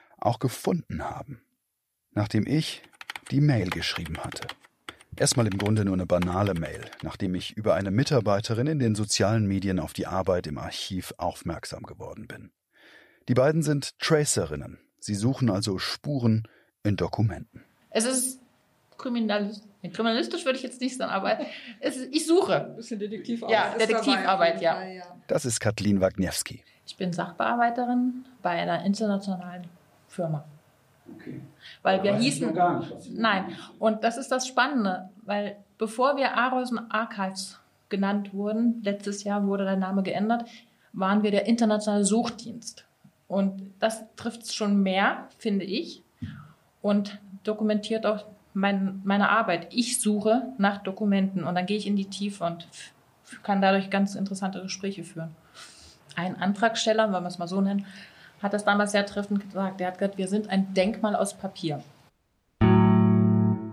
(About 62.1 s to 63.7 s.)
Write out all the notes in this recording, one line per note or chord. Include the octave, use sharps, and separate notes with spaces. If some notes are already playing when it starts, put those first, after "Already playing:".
A2 F#3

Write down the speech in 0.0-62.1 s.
auch gefunden haben. Nachdem ich die Mail geschrieben hatte. Erstmal im Grunde nur eine banale Mail, nachdem ich über eine Mitarbeiterin in den sozialen Medien auf die Arbeit im Archiv aufmerksam geworden bin. Die beiden sind Tracerinnen. Sie suchen also Spuren in Dokumenten. Es ist kriminalistisch, kriminalistisch würde ich jetzt nicht sagen, aber es ist, ich suche. Ein bisschen Detektivarbeit. Ja, Detektivarbeit, ja. Das ist Kathleen Wagniewski. Ich bin Sachbearbeiterin bei einer internationalen Firma. Okay. Weil wir hießen. Gar nicht, nein. Und das ist das Spannende, weil bevor wir Arolsen Archives genannt wurden, letztes Jahr wurde der Name geändert, waren wir der internationale Suchdienst. Und das trifft schon mehr, finde ich, und dokumentiert auch mein, meine Arbeit. Ich suche nach Dokumenten und dann gehe ich in die Tiefe und kann dadurch ganz interessante Gespräche führen. Ein Antragsteller, wenn wir es mal so nennen, hat das damals sehr treffend gesagt. Der hat gesagt, wir sind ein Denkmal aus Papier.